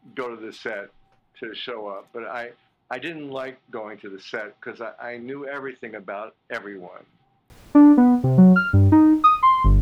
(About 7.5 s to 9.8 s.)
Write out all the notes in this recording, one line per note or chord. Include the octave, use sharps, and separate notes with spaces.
D4
B3
C3
F#3
F6
G2
D#4
D#6
C6
G1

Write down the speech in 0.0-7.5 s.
go to the set to show up, but I I didn't like going to the set because I, I knew everything about everyone,